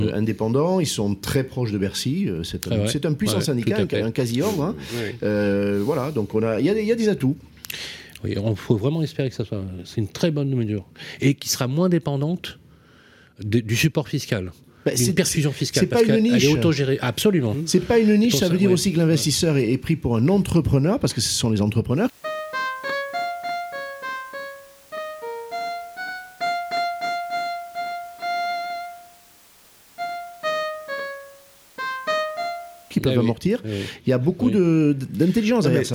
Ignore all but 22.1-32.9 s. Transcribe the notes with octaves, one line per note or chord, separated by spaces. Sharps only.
D#5
C5
C#5
F5
F5
C#5
C5
C#5
D#5
A#4
F5
F#5
F5
F5
F5
F5
F5
F5
F5
D#5
C#5
C5
D#5
F5